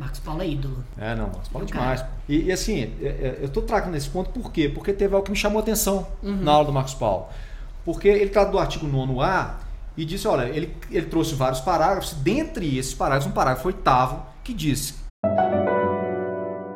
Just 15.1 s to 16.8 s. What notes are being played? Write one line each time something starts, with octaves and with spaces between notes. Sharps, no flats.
G2 E5
F#3 F#5
G2 D5
F#3 B4
G2
F#3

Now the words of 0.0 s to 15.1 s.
Marcos Paulo é ídolo. É, não, mas fala Eu demais. E, e assim, é, é, eu tô tratando nesse ponto por quê? Porque teve algo que me chamou a atenção na aula do Marcos Paulo. Porque ele trata do artigo 9A e disse, olha, ele, ele trouxe vários parágrafos, dentre esses parágrafos, um parágrafo oitavo, que diz